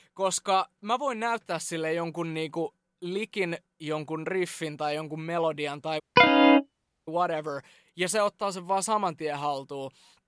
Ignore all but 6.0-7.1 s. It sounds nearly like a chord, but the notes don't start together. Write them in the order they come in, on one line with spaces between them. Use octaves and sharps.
B4 F5 D#4 C#4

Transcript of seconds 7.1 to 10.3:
whatever, ja se ottaa sen vaan saman tien haltuun.